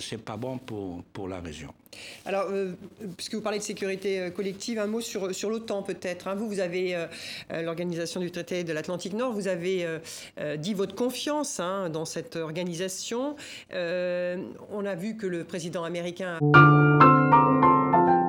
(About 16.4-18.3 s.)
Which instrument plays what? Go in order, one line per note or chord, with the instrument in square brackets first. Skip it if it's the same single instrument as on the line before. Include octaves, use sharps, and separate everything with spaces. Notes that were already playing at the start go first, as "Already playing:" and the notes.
Already playing: [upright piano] D3
D3 D6 F6
C4 C6 E6
A#5 D6
C4
A5 C6
F3 F5 A5
G5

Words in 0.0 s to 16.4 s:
c'est pas bon pour, pour la région. Alors, euh, puisque vous parlez de sécurité euh, collective, un mot sur, sur l'OTAN peut-être. Hein. Vous, vous avez l'organisation du traité de l'Atlantique Nord, vous avez dit votre confiance hein, dans cette organisation. on a vu que le président américain